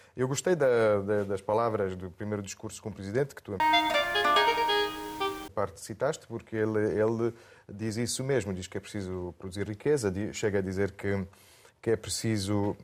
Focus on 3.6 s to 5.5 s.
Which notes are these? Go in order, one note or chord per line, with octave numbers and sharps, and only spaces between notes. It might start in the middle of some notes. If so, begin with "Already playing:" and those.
Already playing: D#4
F5
D#4
F4 D5
G#4
D4
D#4 G#4
A#4
A#4
G#4
G4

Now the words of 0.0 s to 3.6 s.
Eu gostei da, da, das palavras do primeiro discurso com o Presidente, que tu em